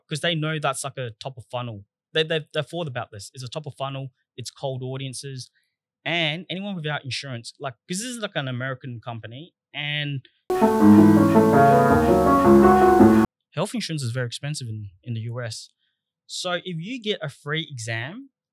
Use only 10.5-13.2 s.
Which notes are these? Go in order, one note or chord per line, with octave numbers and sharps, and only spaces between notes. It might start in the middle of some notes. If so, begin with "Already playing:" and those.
Already playing: F#4
A3
G#2
E3
C#4
A3
C#3
B3
D#2
F#3
C#4
C#2
F#4
F#4
A2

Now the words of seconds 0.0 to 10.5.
Because they know that's like a top of funnel. They they they've thought about this. It's a top of funnel. It's cold audiences, and anyone without insurance, like because this is like an American company, and